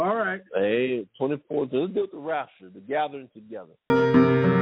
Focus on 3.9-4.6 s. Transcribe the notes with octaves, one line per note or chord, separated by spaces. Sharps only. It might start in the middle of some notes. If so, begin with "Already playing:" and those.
Already playing: C3 A#4
C3
F#3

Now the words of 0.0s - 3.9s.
All right. Hey, 24. So let's deal with the rapture, the gathering together.